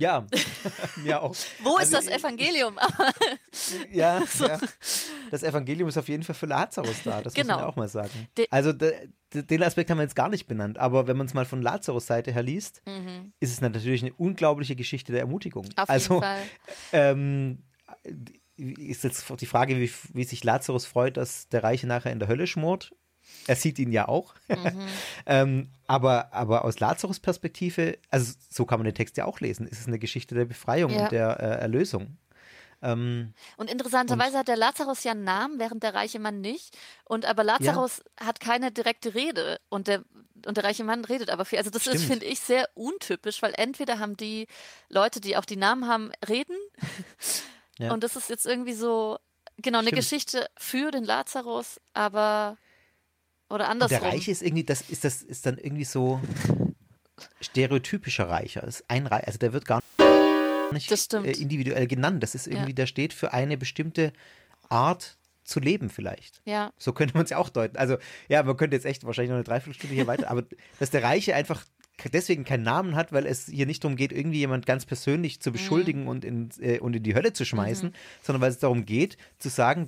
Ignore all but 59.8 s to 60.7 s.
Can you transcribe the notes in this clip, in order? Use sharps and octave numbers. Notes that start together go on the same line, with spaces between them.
D#4 G4 B4 C#5 D5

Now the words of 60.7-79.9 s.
nicht äh, individuell genannt. Das ist irgendwie, Ja. der steht für eine bestimmte Art zu leben vielleicht. Ja. So könnte man es ja auch deuten. Also, ja, man könnte jetzt echt wahrscheinlich noch eine Dreiviertelstunde hier weiter, aber dass der Reiche einfach deswegen keinen Namen hat, weil es hier nicht darum geht, irgendwie jemand ganz persönlich zu beschuldigen und, in, äh, und in die Hölle zu schmeißen, sondern weil es darum geht, zu sagen,